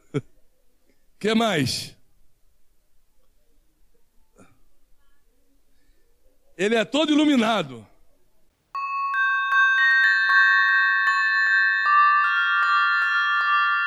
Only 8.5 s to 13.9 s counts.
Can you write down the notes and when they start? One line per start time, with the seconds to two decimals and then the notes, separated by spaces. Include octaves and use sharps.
8.75 C#6
9.14 G6
9.52 C#6 G6
9.78 A#6
9.91 G6
10.04 A6
10.29 C#6 G6
10.69 G6
11.07 C#6 A6
11.47 G6
11.86 D6
12.24 F6
12.63 D6 A6
13.02 F6
13.41 D6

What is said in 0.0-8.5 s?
que mais? Ele é todo iluminado.